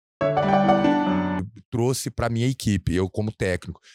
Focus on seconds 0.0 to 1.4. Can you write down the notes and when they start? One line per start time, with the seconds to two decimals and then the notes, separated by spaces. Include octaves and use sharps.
0.21 D3 C#5 E5
0.37 D5 F#5
0.43 G3
0.48 G5
0.53 D5 F#5
0.63 E2
0.68 D5 F#5
0.84 D4
1.07 F#2